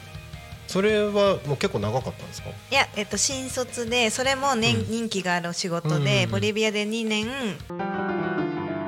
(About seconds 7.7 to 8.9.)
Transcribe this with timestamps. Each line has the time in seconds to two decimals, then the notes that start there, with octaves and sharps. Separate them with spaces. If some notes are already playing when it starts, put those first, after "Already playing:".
Already playing: F3
7.79 G3 G4
7.94 G3 F#4
8.09 F4
8.18 E3
8.23 F#4
8.38 D3 F4
8.57 G2
8.68 E4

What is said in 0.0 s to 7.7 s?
それはもう結構長かったんですか？いや、えっと、新卒でそれも年、うん。任期がある仕事で、ボリビアで2年